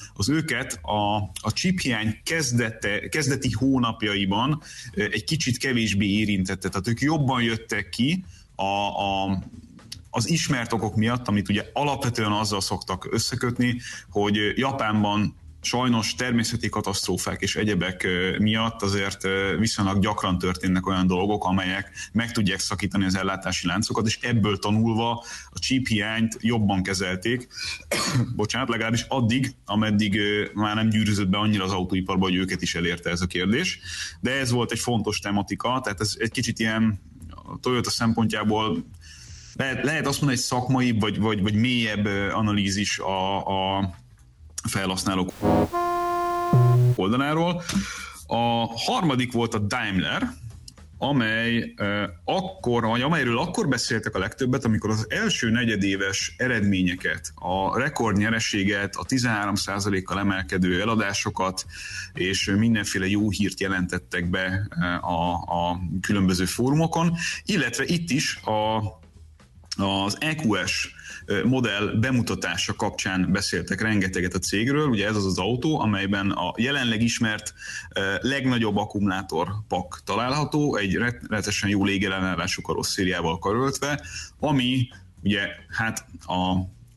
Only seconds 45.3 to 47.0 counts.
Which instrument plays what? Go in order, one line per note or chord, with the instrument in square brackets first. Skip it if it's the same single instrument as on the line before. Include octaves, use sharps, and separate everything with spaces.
[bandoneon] E2 G#2
F4
[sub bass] B2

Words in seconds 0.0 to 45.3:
az őket a, a chip hiány kezdete, kezdeti hónapjaiban egy kicsit kevésbé érintette, tehát ők jobban jöttek ki a, a az ismert okok miatt, amit ugye alapvetően azzal szoktak összekötni, hogy Japánban sajnos természeti katasztrófák és egyebek miatt azért viszonylag gyakran történnek olyan dolgok, amelyek meg tudják szakítani az ellátási láncokat, és ebből tanulva a chip hiányt jobban kezelték, bocsánat, legalábbis addig, ameddig már nem gyűrűzött be annyira az autóiparba, hogy őket is elérte ez a kérdés. De ez volt egy fontos tematika, tehát ez egy kicsit ilyen a Toyota szempontjából lehet, lehet azt mondani, hogy szakmai vagy, vagy, vagy mélyebb analízis a, a felhasználók